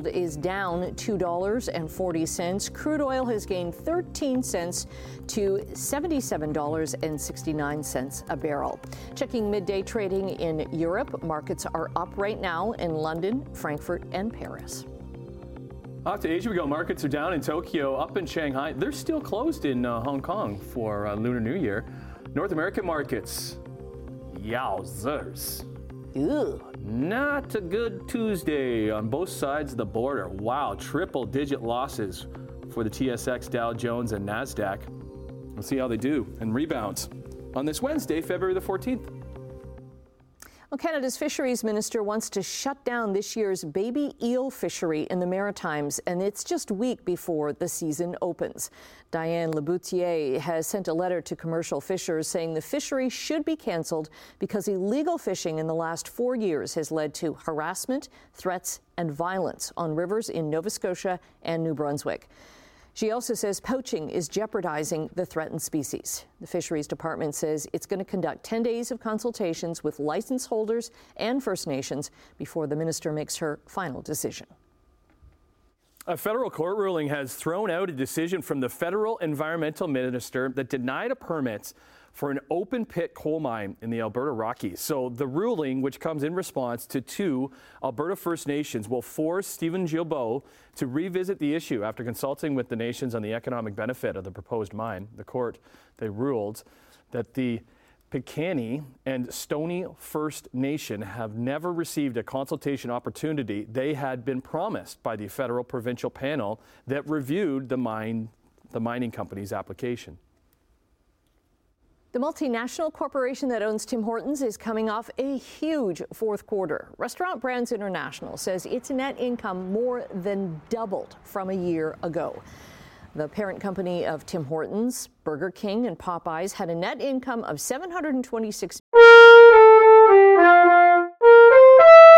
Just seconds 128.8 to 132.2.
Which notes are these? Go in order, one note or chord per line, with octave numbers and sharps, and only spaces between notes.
A#4
A4
A4
G4
F4
F4
A#4
C5
E5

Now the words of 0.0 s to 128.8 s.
is down $2.40. Crude oil has gained 13 cents to $77.69 a barrel. Checking midday trading in Europe, markets are up right now in London, Frankfurt, and Paris. Off to Asia we go. Markets are down in Tokyo, up in Shanghai. They're still closed in uh, Hong Kong for uh, Lunar New Year. North American markets, yowzers. Ew. Not a good Tuesday on both sides of the border. Wow, triple digit losses for the TSX, Dow Jones, and NASDAQ. We'll see how they do and rebounds on this Wednesday, February the 14th. Well, Canada's fisheries minister wants to shut down this year's baby eel fishery in the Maritimes, and it's just a week before the season opens. Diane Lebouthillier has sent a letter to commercial fishers saying the fishery should be canceled because illegal fishing in the last four years has led to harassment, threats, and violence on rivers in Nova Scotia and New Brunswick. She also says poaching is jeopardizing the threatened species. The Fisheries Department says it's going to conduct 10 days of consultations with license holders and First Nations before the minister makes her final decision. A federal court ruling has thrown out a decision from the federal environmental minister that denied a permit for an open pit coal mine in the Alberta Rockies. So the ruling, which comes in response to two Alberta First Nations, will force Steven Guilbeault to revisit the issue after consulting with the nations on the economic benefit of the proposed mine. The court, they ruled that the Piikani and Stoney First Nation have never received a consultation opportunity they had been promised by the federal provincial panel that reviewed the mine the mining company's application. The multinational corporation that owns Tim Hortons is coming off a huge fourth quarter. Restaurant Brands International says its net income more than doubled from a year ago. The parent company of Tim Hortons, Burger King, and Popeyes had a net income of $726